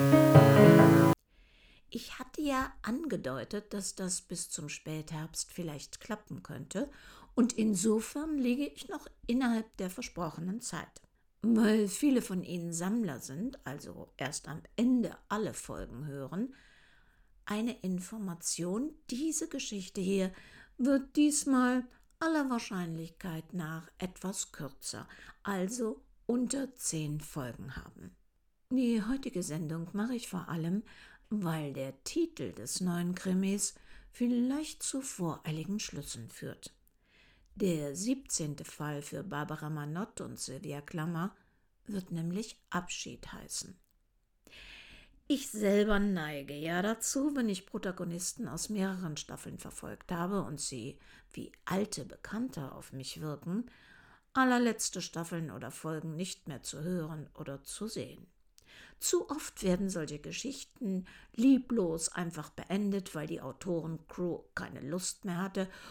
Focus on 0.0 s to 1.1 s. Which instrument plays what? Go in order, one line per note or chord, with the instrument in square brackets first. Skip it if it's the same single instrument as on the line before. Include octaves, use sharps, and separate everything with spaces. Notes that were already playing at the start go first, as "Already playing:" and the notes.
Already playing: [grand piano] C#3
[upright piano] D#4
[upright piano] A2 [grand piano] C#3
[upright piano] G#3
[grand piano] E3
[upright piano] A2